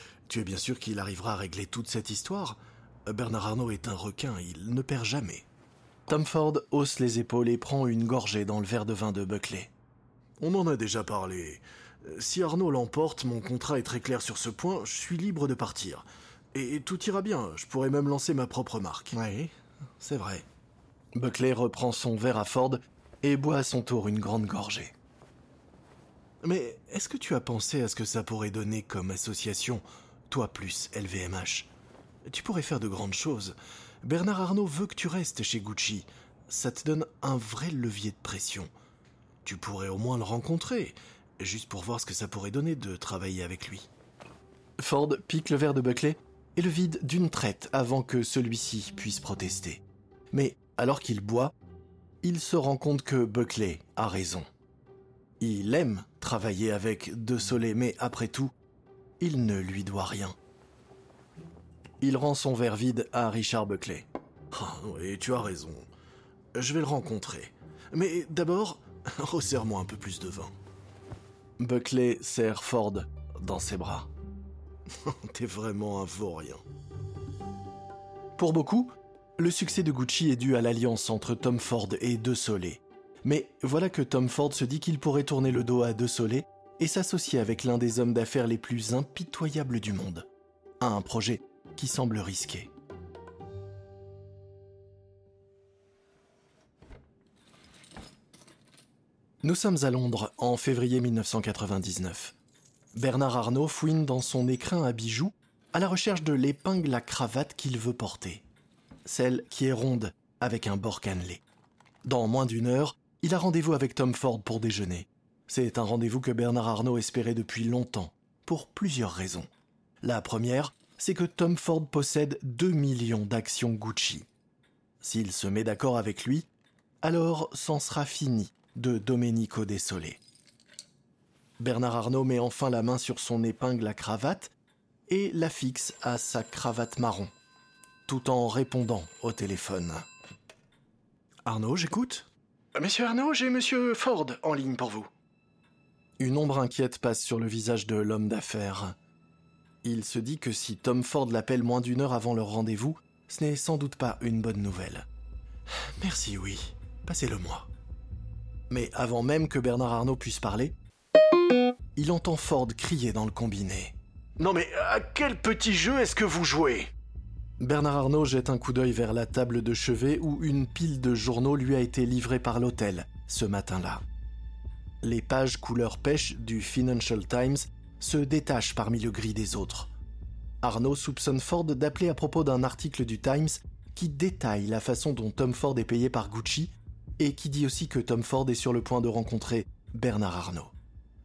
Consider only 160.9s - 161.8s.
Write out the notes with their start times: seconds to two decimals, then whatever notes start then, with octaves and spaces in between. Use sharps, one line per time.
161.15 D#5
161.32 F4
161.50 B3